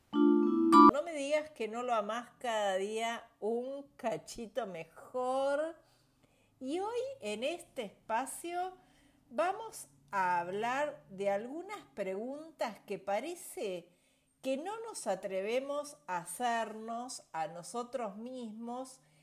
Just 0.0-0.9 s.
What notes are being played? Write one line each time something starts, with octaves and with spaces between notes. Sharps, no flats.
A3 D4 F4
B3 E4
A3 D4 F4 B5 D6